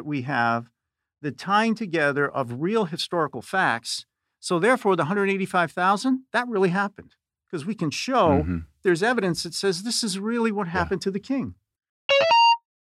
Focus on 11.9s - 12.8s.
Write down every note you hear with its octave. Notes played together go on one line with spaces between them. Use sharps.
C#5
E5
A#5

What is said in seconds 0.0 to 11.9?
we have the tying together of real historical facts. So, therefore, the 185,000, that really happened because we can show Mhm. there's evidence that says this is really what happened to the king.